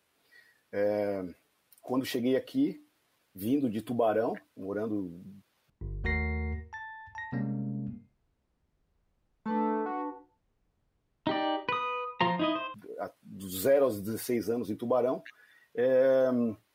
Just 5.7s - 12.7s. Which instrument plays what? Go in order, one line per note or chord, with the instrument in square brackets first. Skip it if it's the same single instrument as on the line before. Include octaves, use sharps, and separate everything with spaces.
[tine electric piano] G1
D#2 A3 F#4 A#4 A#6 C7
A5 A6
A5 A#6
C3 G3 G#3 A#3 C#4
[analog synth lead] A3 [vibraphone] D4 B4 A5
[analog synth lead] F#4
[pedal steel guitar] D#4 G4 D5
B4 D#6
F3 F4 C5 A#5
D#4 E4 D#5
C5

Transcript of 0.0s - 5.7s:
É, quando cheguei aqui, vindo de Tubarão, morando